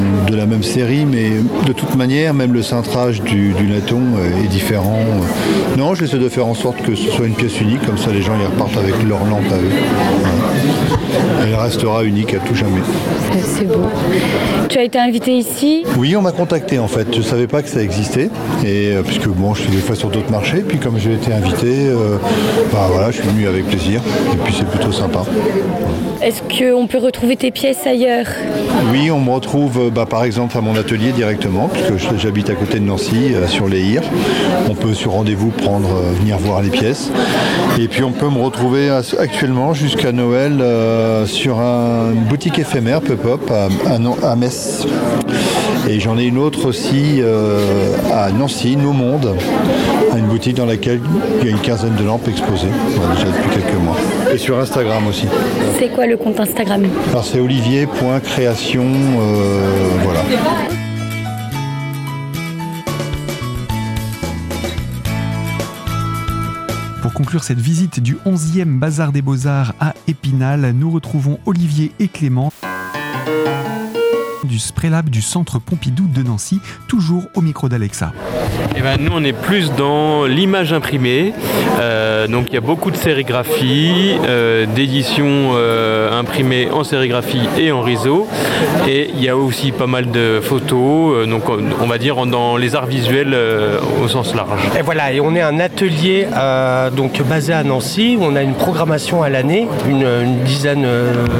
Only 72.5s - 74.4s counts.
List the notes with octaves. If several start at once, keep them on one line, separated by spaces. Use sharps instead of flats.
F#2
D3
C3
D#3
C#3
A3
A#4
C#4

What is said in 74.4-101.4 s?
du Sprélab du Centre Pompidou de Nancy, toujours au micro d'Alexa. Eh ben, nous, on est plus dans l'image imprimée. Euh, donc, il y a beaucoup de sérigraphie, euh, d'éditions euh, imprimées en sérigraphie et en réseau. Et il y a aussi pas mal de photos, donc on va dire dans les arts visuels au sens large. Et voilà, et on est un atelier donc basé à Nancy où on a une programmation programmation à l'année, une, dizaine